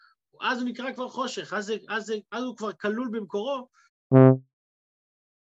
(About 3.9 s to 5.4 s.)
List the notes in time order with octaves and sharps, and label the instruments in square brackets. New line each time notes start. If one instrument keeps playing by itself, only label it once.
[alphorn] C3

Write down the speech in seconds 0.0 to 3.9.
אז הוא נקרא כבר חושך, אז, אז, אז הוא כבר כלול במקורו,